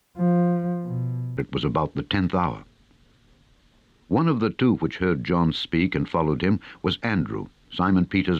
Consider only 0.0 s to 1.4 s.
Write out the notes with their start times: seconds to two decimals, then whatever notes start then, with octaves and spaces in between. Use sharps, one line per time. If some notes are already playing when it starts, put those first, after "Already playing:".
0.17 F3
0.84 B2